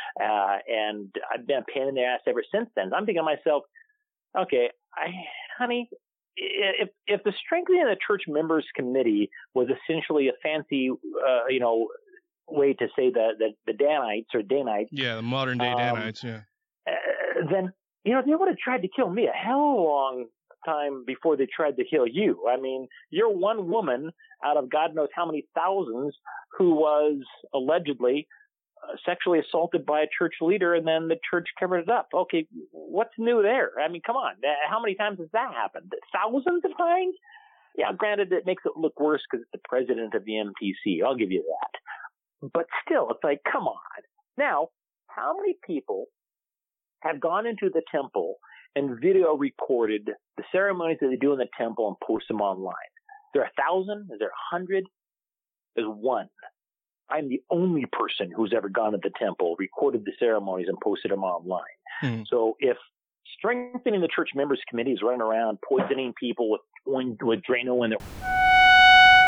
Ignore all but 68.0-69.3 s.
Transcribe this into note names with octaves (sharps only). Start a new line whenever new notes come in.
F#5